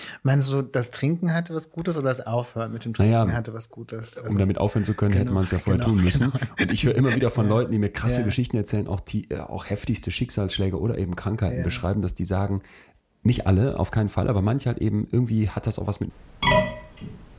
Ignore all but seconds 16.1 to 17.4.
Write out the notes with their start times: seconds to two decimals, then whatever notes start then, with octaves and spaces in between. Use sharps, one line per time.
16.43 C#6
16.47 B5
16.51 D#5